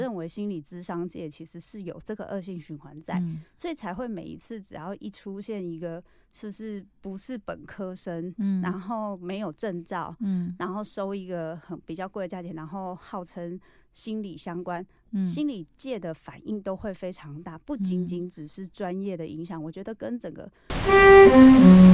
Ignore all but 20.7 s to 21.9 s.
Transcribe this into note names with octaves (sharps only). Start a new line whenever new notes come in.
G4
C4
F#3